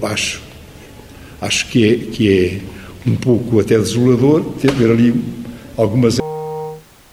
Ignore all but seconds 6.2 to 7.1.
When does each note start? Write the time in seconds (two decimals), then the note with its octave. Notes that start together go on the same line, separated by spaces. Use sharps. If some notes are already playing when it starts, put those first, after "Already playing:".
Already playing: D#3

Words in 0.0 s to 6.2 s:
acho, acho que é, que é um pouco até desolador ter, ver ali algumas